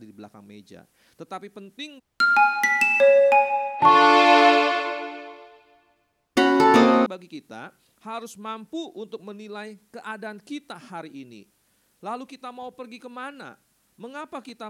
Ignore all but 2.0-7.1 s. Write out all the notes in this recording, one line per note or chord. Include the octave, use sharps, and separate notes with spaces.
F6
G#5
B6
E7
C#5
G#5
D4 F4 A4 A5 C#6
C#4 F#4 B5
A4
A#3 C4 D#5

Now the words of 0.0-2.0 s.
ada di belakang meja. Tetapi penting